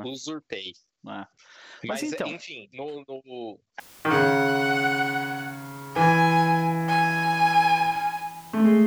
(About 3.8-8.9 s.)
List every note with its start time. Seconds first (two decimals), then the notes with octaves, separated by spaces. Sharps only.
4.05 D#3
4.11 C#3 F#5
5.96 E3 G#5
6.89 G#5
8.53 A3
8.64 G#3